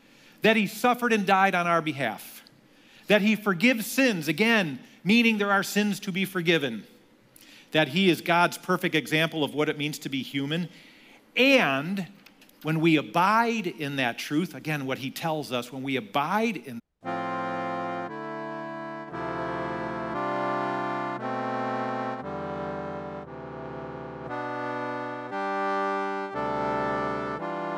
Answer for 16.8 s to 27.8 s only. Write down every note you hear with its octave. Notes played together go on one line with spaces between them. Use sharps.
A2 F3 C4 F4
D3 A3 E4
D2 C3 F3 A3 E4
C3 G3 D4 F4
B2 A3 C4
E2 D3 G3
D2 C3 E3
B2 B3 D4
G3 D4 G4
D2 C3 G3 D4 A4
E3 G3 D4 F4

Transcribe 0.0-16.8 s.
that he suffered and died on our behalf, that he forgives sins, again, meaning there are sins to be forgiven, that he is God's perfect example of what it means to be human, and when we abide in that truth, again, what he tells us, when we abide in